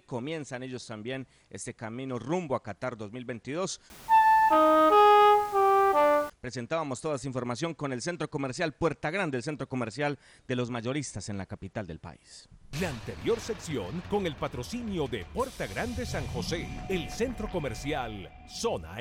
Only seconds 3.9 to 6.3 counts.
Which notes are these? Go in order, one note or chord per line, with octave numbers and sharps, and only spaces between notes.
A5
D#4
G#4
G4
D4